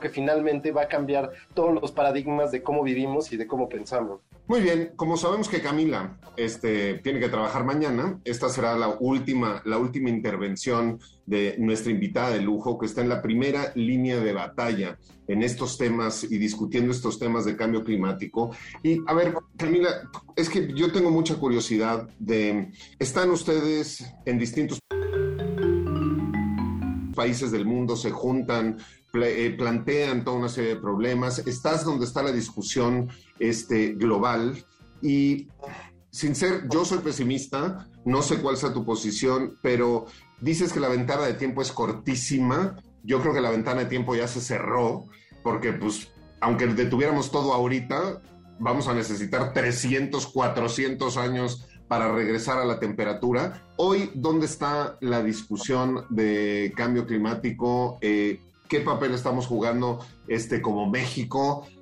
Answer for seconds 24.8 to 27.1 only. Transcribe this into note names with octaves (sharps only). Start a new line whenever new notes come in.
F2 G4
G#4
D3 G4
F3 G#4
G4
F2 F4
D#3 D4
D#4
D4
D#3
G#3
F2 G#3
F2 B3
D2 C4